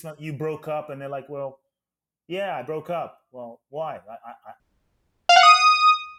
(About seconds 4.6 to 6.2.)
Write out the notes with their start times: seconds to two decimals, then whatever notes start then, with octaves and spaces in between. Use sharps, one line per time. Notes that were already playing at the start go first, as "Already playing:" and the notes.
5.29 F5
5.36 F#5
5.43 D#6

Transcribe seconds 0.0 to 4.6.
months, you broke up, and they're like, "Well, yeah, I broke up. Well, why? I